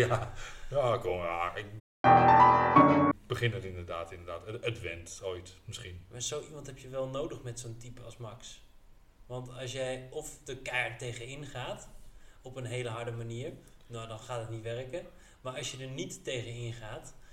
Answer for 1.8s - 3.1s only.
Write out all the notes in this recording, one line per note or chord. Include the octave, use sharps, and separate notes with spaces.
E1 E2 B2 G5
G5
A5
B5
F#1 F#2 D3 C#6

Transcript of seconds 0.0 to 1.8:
Ja, ja, kom, ja ik